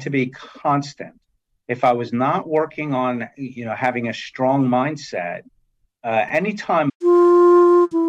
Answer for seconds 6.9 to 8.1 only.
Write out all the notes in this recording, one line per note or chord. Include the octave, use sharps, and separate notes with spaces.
F4
E4